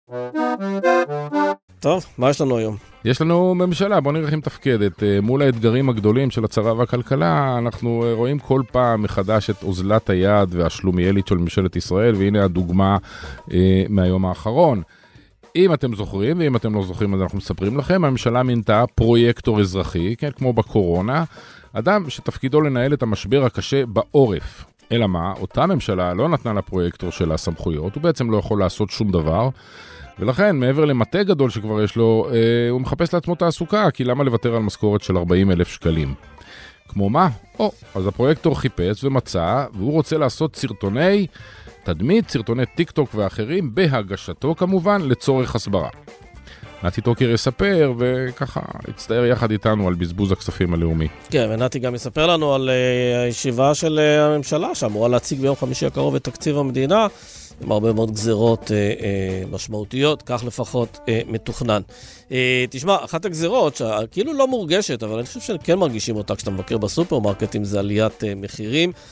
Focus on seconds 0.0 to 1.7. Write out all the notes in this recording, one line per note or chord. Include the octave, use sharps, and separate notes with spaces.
B2
B3 D#4
G3
B3 F4 C5
D3
G3 D4